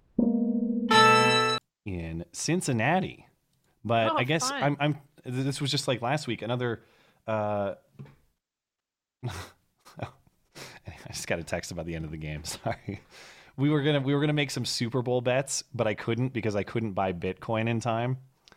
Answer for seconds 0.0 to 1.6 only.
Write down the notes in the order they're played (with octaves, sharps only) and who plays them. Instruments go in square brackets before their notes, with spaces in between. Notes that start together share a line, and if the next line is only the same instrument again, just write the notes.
[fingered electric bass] G#3 A#3 B3
[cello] B2 [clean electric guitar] A4 [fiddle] E6